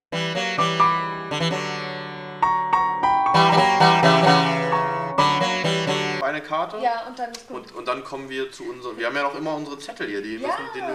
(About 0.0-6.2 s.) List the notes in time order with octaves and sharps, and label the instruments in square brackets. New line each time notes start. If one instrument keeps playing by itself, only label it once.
[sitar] E3 G3
F#3 A#3
[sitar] E3 G3 [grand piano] D6
[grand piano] B5 D6
[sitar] D3
E3
D3 F#3
[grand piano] A#5 C#6
A#5 C#6
G5 B5
C#6
[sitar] E3 G3 [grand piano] G5 B5
[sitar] G3 [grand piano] A#5
[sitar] F#3 A#3 [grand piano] G5 B5
[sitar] E3 G3 [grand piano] F#5 A#5
[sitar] C#3 E3 [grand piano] E5 G5
[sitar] F#3
[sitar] C#3 E3 [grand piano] F#5 A#5
[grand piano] A#5 C#6
[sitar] D3 F#3 [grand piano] B5 D6
[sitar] F#3 A#3
E3 G3
D3 F#3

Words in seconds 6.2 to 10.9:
eine Karte. Ja, und dann ist gut. Und, und dann kommen wir zu unseren. Wir haben ja noch immer unsere Zettel hier, die müssen, denen